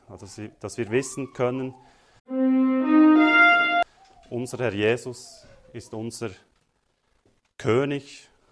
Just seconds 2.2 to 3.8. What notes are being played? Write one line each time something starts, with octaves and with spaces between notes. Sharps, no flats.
C4
D#4
F5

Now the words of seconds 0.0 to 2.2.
Also, dass wir wissen können,